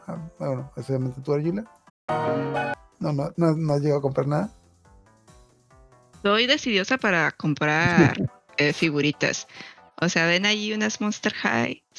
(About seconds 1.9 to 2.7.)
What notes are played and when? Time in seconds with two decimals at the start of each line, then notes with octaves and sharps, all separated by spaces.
2.09 A#2 D#3 D#5 F#5 A#5
2.23 C#3 A#3 D#4
2.54 D5 F#5 G#5 F#6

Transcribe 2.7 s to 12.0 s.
No, no, no, no has llegado a comprar nada. Soy decidiosa para comprar eh, figuritas. O sea, ven ahí unas Monster High.